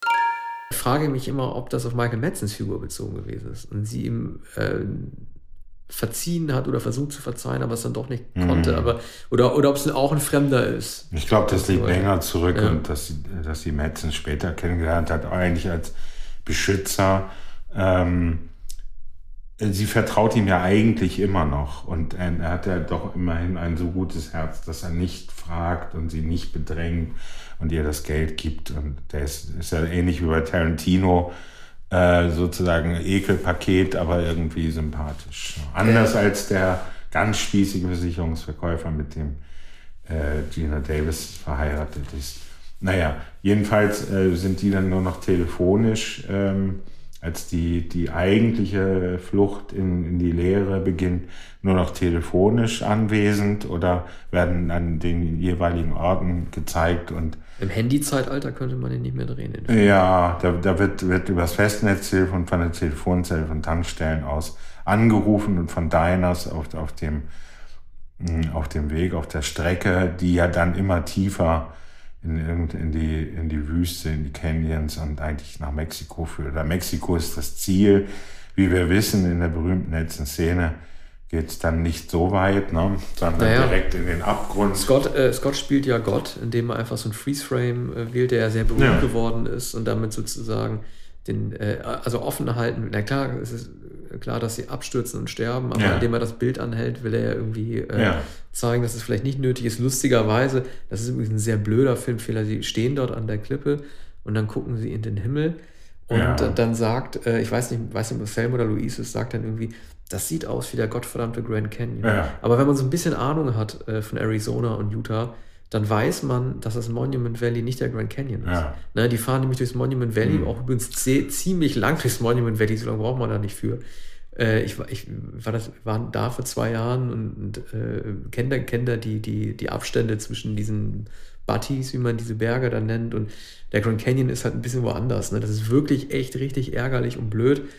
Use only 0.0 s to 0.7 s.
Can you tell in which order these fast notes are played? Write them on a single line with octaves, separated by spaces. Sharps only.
F6 A#5 D7 G#6 A6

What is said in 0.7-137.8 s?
frage ich mich immer, ob das auf Michael Madsens Figur bezogen gewesen ist. Und sie ihm äh, verziehen hat oder versucht zu verzeihen, aber es dann doch nicht mhm. konnte. Aber, oder, oder ob es auch ein Fremder ist. Ich glaube, das liegt länger zurück ja. und dass sie, dass sie Metzen später kennengelernt hat, eigentlich als Beschützer. Ähm, sie vertraut ihm ja eigentlich immer noch und er hat ja doch immerhin ein so gutes Herz, dass er nicht fragt und sie nicht bedrängt und ihr das Geld gibt. Und der ist, ist ja ähnlich wie bei Tarantino äh, sozusagen Ekelpaket, aber irgendwie sympathisch. Anders als der ganz spießige Versicherungsverkäufer, mit dem äh, Gina Davis verheiratet ist. Naja, jedenfalls äh, sind die dann nur noch telefonisch, ähm, als die, die eigentliche Flucht in, in die Leere beginnt, nur noch telefonisch anwesend oder werden an den jeweiligen Orten gezeigt und im Handy-Zeitalter könnte man ihn nicht mehr drehen. Ja, da, da wird, wird übers Festnetztelefon von der Telefonzelle von Tankstellen aus angerufen und von Diners auf, auf, dem, hm, auf dem Weg, auf der Strecke, die ja dann immer tiefer in, in, die, in die Wüste, in die Canyons und eigentlich nach Mexiko führt. Oder Mexiko ist das Ziel, wie wir wissen, in der berühmten letzten Szene geht es dann nicht so weit, ne, sondern naja. direkt in den Abgrund. Scott, äh, Scott spielt ja Gott, indem er einfach so ein Freeze-Frame äh, wählt, der ja sehr berühmt ja. geworden ist und damit sozusagen den, äh, also offen halten. Na klar, es ist klar, dass sie abstürzen und sterben, aber ja. indem er das Bild anhält, will er ja irgendwie äh, ja. zeigen, dass es vielleicht nicht nötig ist. Lustigerweise, das ist übrigens ein sehr blöder Filmfehler, sie stehen dort an der Klippe und dann gucken sie in den Himmel und ja. dann sagt, äh, ich weiß nicht, weiß nicht, ob Selma oder Luis sagt dann irgendwie, das sieht aus wie der gottverdammte Grand Canyon. Aber wenn man so ein bisschen Ahnung hat äh, von Arizona und Utah, dann weiß man, dass das Monument Valley nicht der Grand Canyon ist. Ja. Ne, die fahren nämlich durchs Monument Valley, mhm. auch übrigens ziemlich lang durchs Monument Valley, so lange braucht man da nicht für. Äh, ich, ich war, das, war da vor zwei Jahren und, und äh, kenne da, kenn da die, die, die Abstände zwischen diesen Butties, wie man diese Berge dann nennt. Und der Grand Canyon ist halt ein bisschen woanders. Ne? Das ist wirklich echt richtig ärgerlich und blöd.